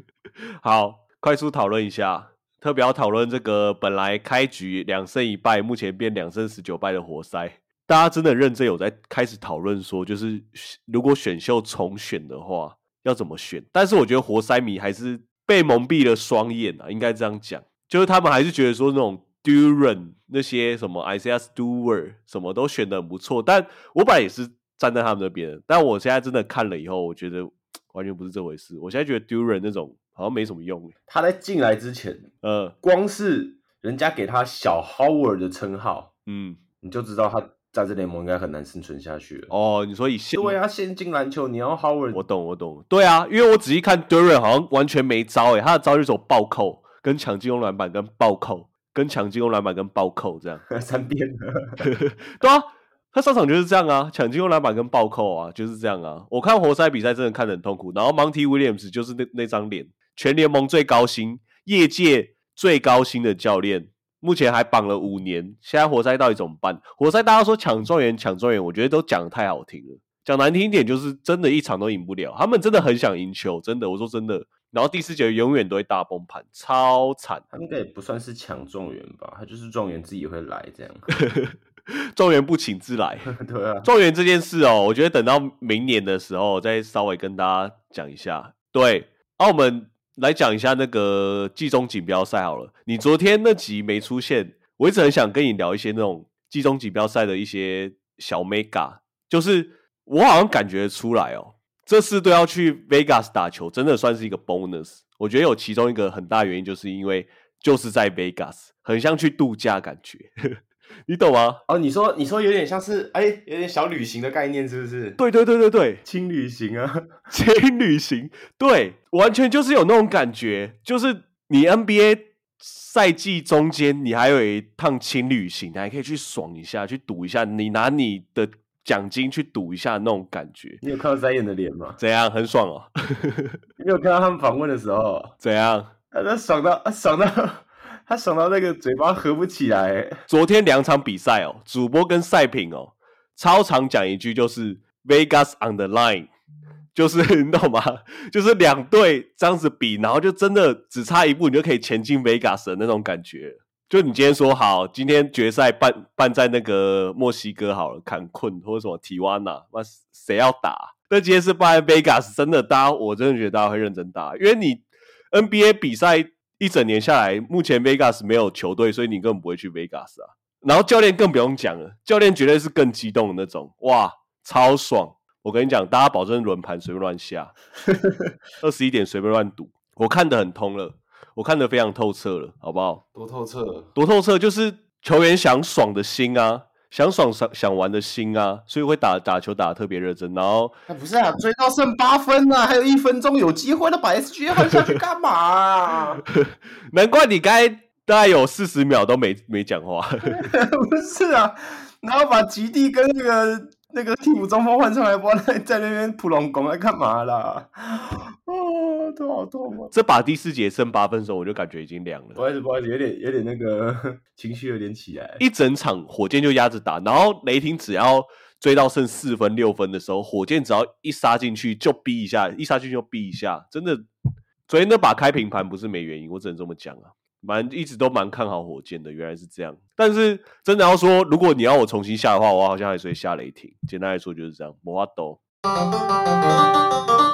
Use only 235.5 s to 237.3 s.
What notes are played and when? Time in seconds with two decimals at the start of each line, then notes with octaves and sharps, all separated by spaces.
235.64 G3
235.76 F3 G4
235.92 A3
236.09 G3
236.26 F3
236.42 D#3
236.50 C4
236.57 D4
236.74 D4
236.91 C4
237.08 A#3
237.18 D4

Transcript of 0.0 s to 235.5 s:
好，快速讨论一下，特别要讨论这个本来开局两胜一败，目前变两胜十九败的活塞。大家真的认真有在开始讨论说，就是如果选秀重选的话，要怎么选？但是我觉得活塞迷还是被蒙蔽了双眼啊，应该这样讲，就是他们还是觉得说那种 Duran 那些什么 Isaiah Stewart 什么都选的很不错。但我本来也是站在他们那边，但我现在真的看了以后，我觉得完全不是这回事。我现在觉得 Duran 那种好像没什么用。他在进来之前，呃，光是人家给他小 Howard 的称号，嗯，你就知道他。在这联盟应该很难生存下去哦。你说以现对啊，现进篮球你要 Howard，我懂我懂。对啊，因为我仔细看 Duran 好像完全没招诶，他的招就是走暴扣、跟抢进攻篮板、跟暴扣、跟抢进攻篮板、跟暴扣这样 三边。对啊，他上场就是这样啊，抢进攻篮板跟暴扣啊，就是这样啊。我看活塞比赛真的看得很痛苦。然后 Monty Williams 就是那那张脸，全联盟最高薪、业界最高薪的教练。目前还绑了五年，现在活塞到底怎么办？活塞大家说抢状元，抢状元，我觉得都讲的太好听了。讲难听一点，就是真的一场都赢不了。他们真的很想赢球，真的，我说真的。然后第四节永远都会大崩盘，超惨。他应该也不算是抢状元吧？他就是状元自己会来这样。状元不请自来。对啊，状元这件事哦，我觉得等到明年的时候再稍微跟大家讲一下。对，啊，我们。来讲一下那个季中锦标赛好了。你昨天那集没出现，我一直很想跟你聊一些那种季中锦标赛的一些小 mega。就是我好像感觉出来哦，这次都要去 Vegas 打球，真的算是一个 bonus。我觉得有其中一个很大原因，就是因为 就是在 Vegas，很像去度假感觉。你懂吗？哦，你说你说有点像是哎，有点小旅行的概念，是不是？对对对对对，轻旅行啊， 轻旅行，对，完全就是有那种感觉，就是你 NBA 赛季中间，你还有一趟轻旅行，你还可以去爽一下，去赌一下，你拿你的奖金去赌一下那种感觉。你有看到三眼的脸吗？怎样？很爽哦！你有看到他们访问的时候？怎样？他爽到爽到。他爽到那个嘴巴合不起来。昨天两场比赛哦，主播跟赛品哦，超常讲一句就是 Vegas on the line，就是你懂吗？就是两队这样子比，然后就真的只差一步，你就可以前进 Vegas 的那种感觉。就你今天说好，今天决赛办办在那个墨西哥好了，坎昆或者什么提瓦纳，那谁要打？那今天是办在 Vegas，真的，大家我真的觉得大家会认真打，因为你 NBA 比赛。一整年下来，目前 Vegas 没有球队，所以你根本不会去 Vegas 啊。然后教练更不用讲了，教练绝对是更激动的那种，哇，超爽！我跟你讲，大家保证轮盘随便乱下，二十一点随便乱赌，我看得很通了，我看得非常透彻了，好不好？多透彻，多透彻，就是球员想爽的心啊，想爽想想玩的心啊，所以会打打球打得特别认真，然后那不是啊，追到剩八分了，还有一分钟有机会了，把 SG 换下去干嘛、啊？难怪你该大概有四十秒都没没讲话，不是啊，然后把吉地跟那个那个替补中锋换上来，不知道在在那边普龙宫在干嘛啦？哦，头好痛啊！这把第四节剩八分的时候，我就感觉已经凉了。不好意思，不好意思，有点有点那个情绪有点起来。一整场火箭就压着打，然后雷霆只要追到剩四分六分的时候，火箭只要一杀进去就逼一下，一杀进去就逼一下，真的，昨天那把开平盘不是没原因，我只能这么讲啊。蛮一直都蛮看好火箭的，原来是这样。但是真的要说，如果你要我重新下的话，我好像还是会下雷霆。简单来说就是这样，摩阿斗。